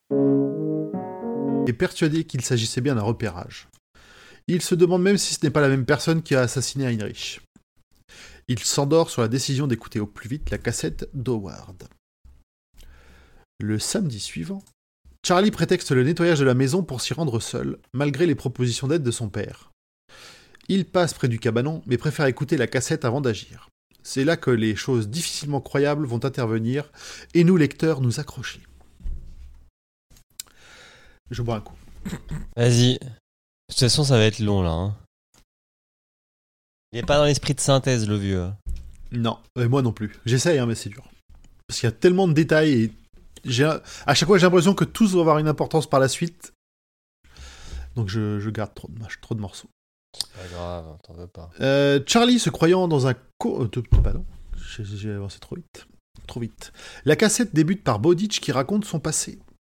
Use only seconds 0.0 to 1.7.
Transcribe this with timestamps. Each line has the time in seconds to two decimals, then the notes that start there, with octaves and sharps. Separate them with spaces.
0.10 C#3 G#3
0.52 D#3
0.93 F#3
1.21 A#3
1.35 C#3
1.48 A#3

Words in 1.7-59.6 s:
est persuadé qu'il s'agissait bien d'un repérage. Il se demande même si ce n'est pas la même personne qui a assassiné Heinrich. Il s'endort sur la décision d'écouter au plus vite la cassette d'Howard. Le samedi suivant, Charlie prétexte le nettoyage de la maison pour s'y rendre seul, malgré les propositions d'aide de son père. Il passe près du cabanon, mais préfère écouter la cassette avant d'agir. C'est là que les choses difficilement croyables vont intervenir et nous, lecteurs, nous accrocher. Je bois un coup. Vas-y. De toute façon, ça va être long là. hein. Il est pas dans l'esprit de synthèse, le vieux. hein. Non, et moi non plus. J'essaye, hein, mais c'est dur. Parce qu'il y a tellement de détails et j'ai, à chaque fois j'ai l'impression que tous vont avoir une importance par la suite. Donc je, je garde trop de, trop de morceaux. Pas grave, t'en veux pas. Euh, Charlie se croyant dans un co... euh, pardon, j'ai j'ai avancé trop vite. Trop vite. La cassette débute par Bowditch qui raconte son passé.